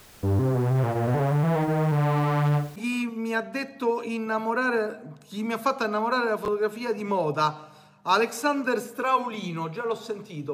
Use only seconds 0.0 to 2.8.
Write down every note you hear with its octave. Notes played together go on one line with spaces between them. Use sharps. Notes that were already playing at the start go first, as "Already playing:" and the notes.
G2
C3
B2
C3
A#2
A#2
B2
D3
C#3
D3
E3
D#3
D#3
D3